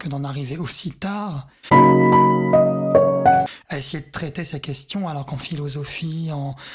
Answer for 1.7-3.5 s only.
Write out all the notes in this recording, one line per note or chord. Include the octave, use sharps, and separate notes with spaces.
C#3 F#3 A#3 D#4 B5
B5
D#5
C#5
F#5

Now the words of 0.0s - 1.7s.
que d'en arriver aussi tard